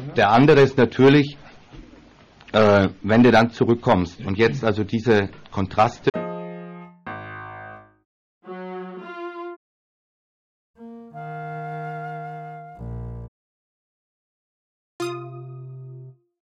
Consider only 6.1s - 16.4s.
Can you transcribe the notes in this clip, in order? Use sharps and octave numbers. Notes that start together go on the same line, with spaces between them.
F3 G#4 D#5
G#1
F#3
F4
A#3
D#3 F5
A#1
C3 F4 D#6